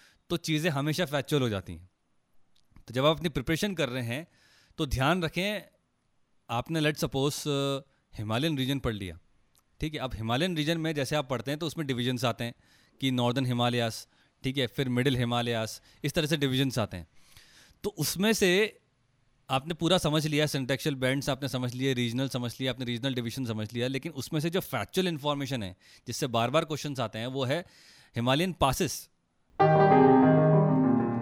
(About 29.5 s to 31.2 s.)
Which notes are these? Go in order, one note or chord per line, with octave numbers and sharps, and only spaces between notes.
D#3 G4
G3 G4
C3 G#4
C3
D#3
D#3
G3
C3
A#2
A#2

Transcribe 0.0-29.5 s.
तो चीज़ें हमेशा फैक्चुअल हो जाती हैं। तो जब आप अपनी प्रिपरेशन कर रहे हैं तो ध्यान रखें, आपने लेट सपोज़ हिमालयन रीजन पढ़ लिया। ठीक है, अब हिमालयन रीजन में जैसे आप पढ़ते हैं तो उसमें डिविजन्स आते हैं, कि नॉर्दर्न हिमालयास ठीक है, फिर मिडिल हिमालयास इस तरह से डिविजन्स आते हैं। तो उसमें से आपने पूरा समझ लिया सेंटेक्चुअल बैंड्स आपने समझ लिए रीजनल समझ लिया आपने रीजनल डिवीज़न समझ लिया, लेकिन उसमें से जो फैक्चुअल इन्फॉर्मेशन है, जिससे बार बार क्वेश्चन आते हैं, वो है हिमालयन पासिस